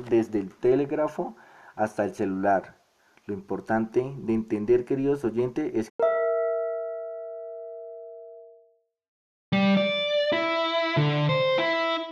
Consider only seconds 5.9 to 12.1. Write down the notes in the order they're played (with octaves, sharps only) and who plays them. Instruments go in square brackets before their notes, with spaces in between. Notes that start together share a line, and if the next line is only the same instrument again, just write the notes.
[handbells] A#4 E5
[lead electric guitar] G3
D5
E4
D3
C5
E4